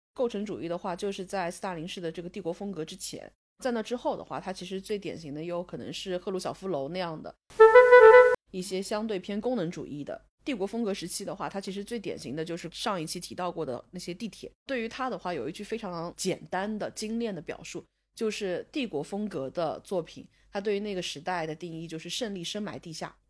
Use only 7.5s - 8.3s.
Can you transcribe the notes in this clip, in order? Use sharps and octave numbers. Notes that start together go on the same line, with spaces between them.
A4
B4
B4
A4
B4